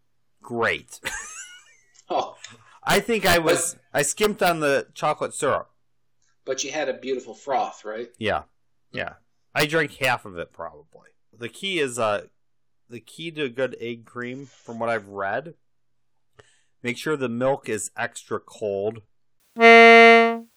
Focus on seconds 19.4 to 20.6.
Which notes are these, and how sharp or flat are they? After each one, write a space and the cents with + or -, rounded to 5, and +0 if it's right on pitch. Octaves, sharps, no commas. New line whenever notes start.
A#3 -25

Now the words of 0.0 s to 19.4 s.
great. Oh, I think I was I skimped on the chocolate syrup. but you had a beautiful froth, right? Yeah, yeah. I drank half of it probably. The key is uh, the key to a good egg cream, from what I've read. Make sure the milk is extra cold,